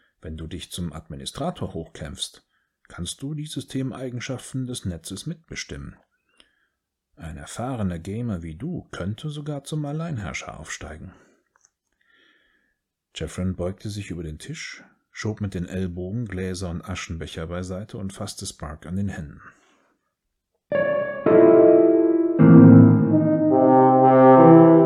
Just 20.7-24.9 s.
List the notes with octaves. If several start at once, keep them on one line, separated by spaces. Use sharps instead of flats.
C#5 D5
E4 F4 G4 A4 D#5
A2 D#3 E3 A#3 C4
D#4
C3
C3
E3